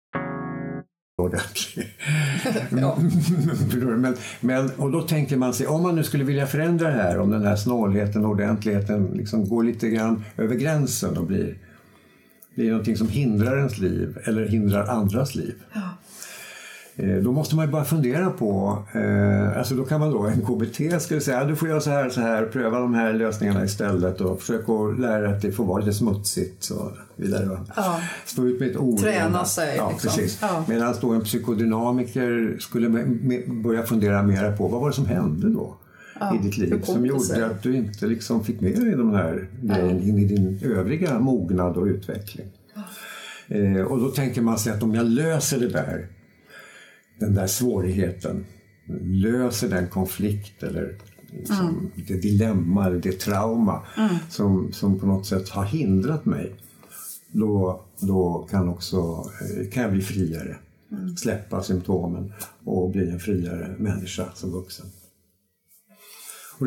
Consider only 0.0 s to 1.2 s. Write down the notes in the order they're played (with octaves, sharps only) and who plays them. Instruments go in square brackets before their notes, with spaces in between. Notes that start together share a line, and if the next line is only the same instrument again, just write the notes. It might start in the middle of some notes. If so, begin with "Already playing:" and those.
[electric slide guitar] E2 C#3 F#3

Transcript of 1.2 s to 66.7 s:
och ordentlig. men, men, och då tänker man sig, om man nu skulle vilja förändra det här, om den här snålheten och ordentligheten liksom går lite grann över gränsen och blir, blir någonting som hindrar ens liv eller hindrar andras liv. Ja. Eh, då måste man ju bara fundera på, eh, alltså då kan man då, en KBT skulle säga, du får göra så här så här, pröva de här lösningarna istället och försöka lära dig att det får vara lite smutsigt och vidare. Ja. Stå ut med ett ord. Träna sig. Ja, liksom. precis. Ja. Medan då en psykodynamiker skulle börja fundera mer på, vad var det som hände då? Ja, i ditt liv som gjorde sig. att du inte liksom fick med dig de här grejerna in i din övriga mognad och utveckling. Eh, och då tänker man sig att om jag löser det där den där svårigheten, löser den konflikt eller liksom mm. det dilemma eller det trauma mm. som, som på något sätt har hindrat mig, då, då kan, också, eh, kan jag bli friare. Mm. Släppa symptomen och bli en friare människa som vuxen. Och